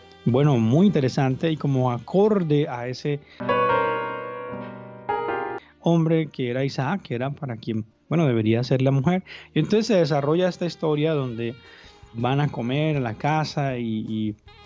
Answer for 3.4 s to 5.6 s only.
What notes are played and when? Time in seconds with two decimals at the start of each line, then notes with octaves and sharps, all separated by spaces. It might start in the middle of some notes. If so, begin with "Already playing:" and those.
Already playing: B2 G3
3.49 B4 C#5
3.69 A#4 C5
4.48 B2 G3
5.09 G#4 A#4
5.28 F4 G4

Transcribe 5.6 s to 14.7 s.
hombre que era Isaac, que era para quien, bueno, debería ser la mujer. Y entonces se desarrolla esta historia donde van a comer a la casa y, y,